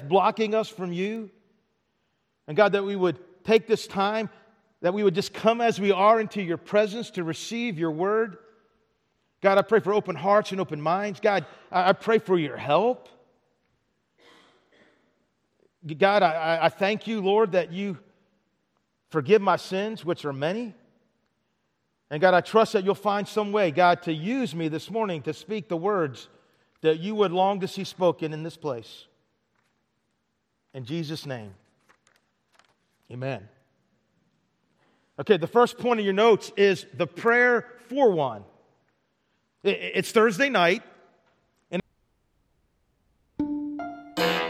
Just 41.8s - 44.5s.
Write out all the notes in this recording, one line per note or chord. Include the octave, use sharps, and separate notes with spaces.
D4
F5
E2 F3 D#4 G#4 B4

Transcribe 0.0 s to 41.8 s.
blocking us from you. And God, that we would take this time, that we would just come as we are into your presence to receive your word. God, I pray for open hearts and open minds. God, I pray for your help. God, I, I thank you, Lord, that you Forgive my sins, which are many. And God, I trust that you'll find some way, God, to use me this morning to speak the words that you would long to see spoken in this place. In Jesus' name, amen. Okay, the first point of your notes is the prayer for one. It's Thursday night. In